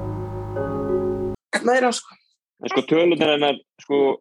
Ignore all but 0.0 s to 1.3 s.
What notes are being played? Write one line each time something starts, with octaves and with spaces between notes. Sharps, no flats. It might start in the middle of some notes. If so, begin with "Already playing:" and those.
Already playing: G#1 G#2 F#3 D#4 C#5
G#1 G#2 G#3 C#4 G#4 C#5
F#4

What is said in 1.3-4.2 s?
en meira sko. En sko tölunir hennar, sko,